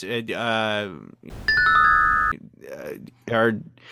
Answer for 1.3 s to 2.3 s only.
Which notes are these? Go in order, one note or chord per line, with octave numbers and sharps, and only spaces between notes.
A6
F#6
E6
D#6
G#6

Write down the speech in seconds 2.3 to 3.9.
uh, or,